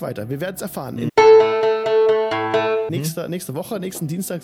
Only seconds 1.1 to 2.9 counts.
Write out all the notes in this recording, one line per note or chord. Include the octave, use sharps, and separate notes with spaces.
A2 A4
A3
A3
A3
A3
A2
A3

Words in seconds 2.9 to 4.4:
nächster, nächste Woche, nächsten Dienstag